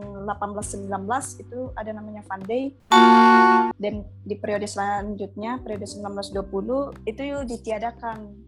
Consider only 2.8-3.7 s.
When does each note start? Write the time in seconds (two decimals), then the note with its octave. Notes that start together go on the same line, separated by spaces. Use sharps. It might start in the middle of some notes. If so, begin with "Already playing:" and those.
2.92 A#3 F4 F#4 A5